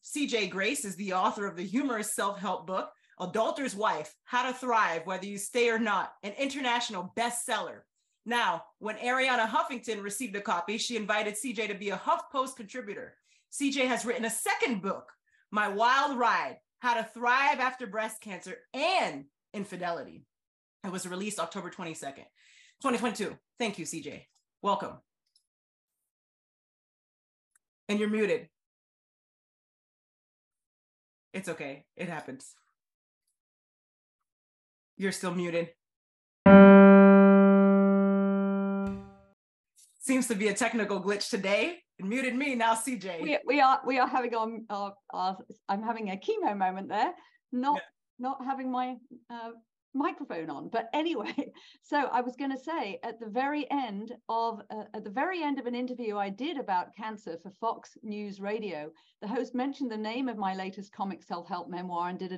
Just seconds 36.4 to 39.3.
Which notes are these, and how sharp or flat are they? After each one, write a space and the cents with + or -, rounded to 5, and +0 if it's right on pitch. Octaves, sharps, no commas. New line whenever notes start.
G3 +5